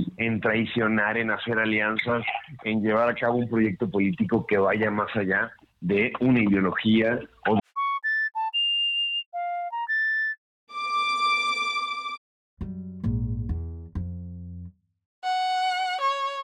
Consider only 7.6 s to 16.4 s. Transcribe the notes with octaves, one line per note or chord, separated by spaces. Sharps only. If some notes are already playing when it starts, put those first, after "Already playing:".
C#6
A6
A5
F7
F5
A#5
A6
D6
F#2 G3
A#1 G#2
E2
F2
F#5
C#5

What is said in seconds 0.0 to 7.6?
en traicionar, en hacer alianzas, en llevar a cabo un proyecto político que vaya más allá de una ideología o